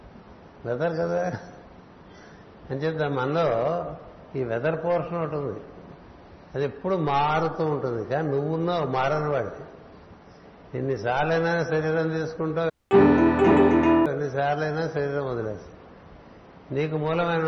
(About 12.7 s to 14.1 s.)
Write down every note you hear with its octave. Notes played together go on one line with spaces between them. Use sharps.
E1 E2 D3 G4
E4
G4
E1 E2 D3 E4
G4
E4
E4